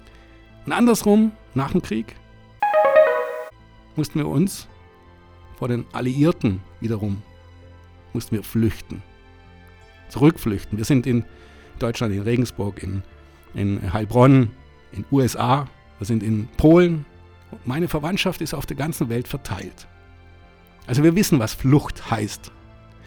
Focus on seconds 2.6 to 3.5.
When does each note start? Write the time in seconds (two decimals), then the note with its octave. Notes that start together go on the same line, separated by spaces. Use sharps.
2.62 G#5
2.74 D#5
2.85 C#5
2.96 D#5
3.07 B4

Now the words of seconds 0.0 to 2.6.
Und andersrum, nach dem Krieg,